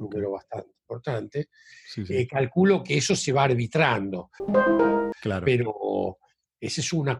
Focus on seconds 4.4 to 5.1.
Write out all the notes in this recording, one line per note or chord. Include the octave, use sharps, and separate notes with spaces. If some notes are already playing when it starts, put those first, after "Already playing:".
Already playing: G4
G#3
C5
E4
A#4
G#3